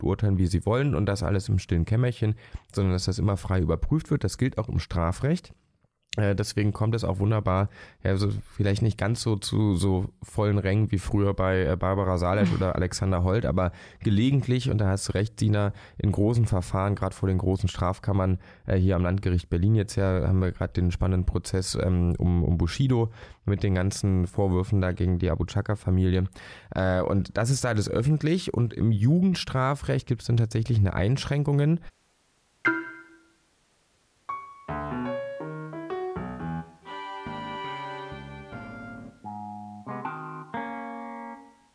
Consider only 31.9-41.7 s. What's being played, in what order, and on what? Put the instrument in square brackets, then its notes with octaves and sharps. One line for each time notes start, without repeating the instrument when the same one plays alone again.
[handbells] E4 F6 G6 C7
[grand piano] C#6
D2
B2
C#5
D#3
E4
F#4
B1
E2
[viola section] D4 G4 G5 [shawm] B5
[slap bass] G#1 A#3 [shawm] B5
[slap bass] C#3
C#2
[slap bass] D#1 G#1 A#3 [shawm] F5
[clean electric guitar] G#2
C3 G#3 B3
D#3 C4 F#4 G5 A5
[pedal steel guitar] A#3 C#4